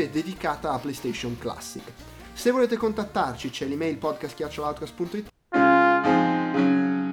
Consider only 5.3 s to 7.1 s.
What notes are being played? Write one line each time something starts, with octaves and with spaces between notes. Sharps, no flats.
C#3 G#3 C#4 F4
G#2 F3 G#3 C4 D#4
C#3 F#3 C#4